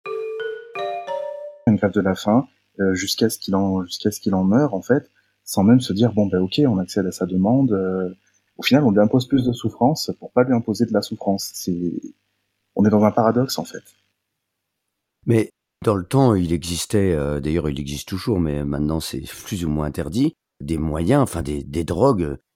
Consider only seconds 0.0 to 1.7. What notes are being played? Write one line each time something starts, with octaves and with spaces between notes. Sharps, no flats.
G4 A4
A#4
G4 D5 F5
C#5 D5 A#5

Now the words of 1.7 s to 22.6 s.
une grève de la faim euh, jusqu'à ce qu'il en, jusqu'à ce qu'il en meure en fait, sans même se dire bon ben ok, on accède à sa demande. Euh, au final, on lui impose plus de souffrance pour pas lui imposer de la souffrance. C'est, on est dans un paradoxe en fait. Mais dans le temps, il existait, euh, d'ailleurs il existe toujours, mais maintenant c'est plus ou moins interdit, des moyens, enfin des, des drogues